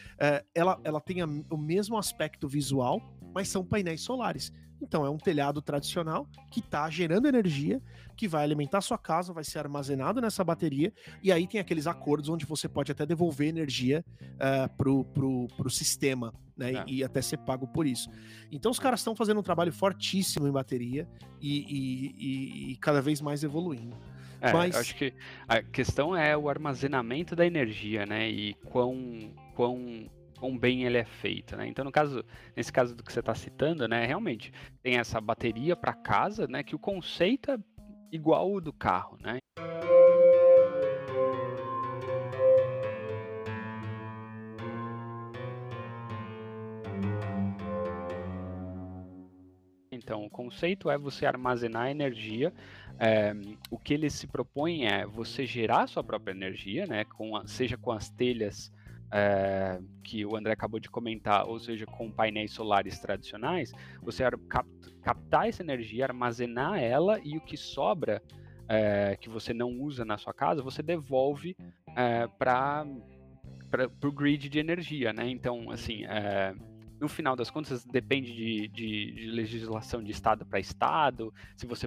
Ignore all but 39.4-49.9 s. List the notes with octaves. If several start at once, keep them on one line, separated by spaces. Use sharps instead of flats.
E3
F3
F3
F3
D3
C#3
C3
B2
A#2
B2
C3
B2
C3
B2
A2
A2
A2
A2
A#2
B2
A#2
A2
G2
G#2
G2
F2
F2
F#2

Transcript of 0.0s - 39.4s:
É, ela, ela tem a, o mesmo aspecto visual, mas são painéis solares. Então é um telhado tradicional que está gerando energia, que vai alimentar sua casa, vai ser armazenado nessa bateria, e aí tem aqueles acordos onde você pode até devolver energia uh, pro, pro, pro sistema, né? É. E, e, até ser pago por isso. Então os caras estão fazendo um trabalho fortíssimo em bateria e, e, e, e cada vez mais evoluindo. É, Mas... acho que a questão é o armazenamento da energia, né? E quão, quão quão bem ele é feito, né? Então, no caso, nesse caso do que você está citando, né, realmente tem essa bateria para casa, né, que o conceito é igual o do carro, né?